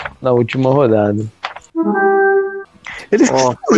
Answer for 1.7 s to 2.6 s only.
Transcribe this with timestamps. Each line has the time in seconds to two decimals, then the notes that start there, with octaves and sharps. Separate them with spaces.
1.75 E4
1.84 G#3
1.93 G4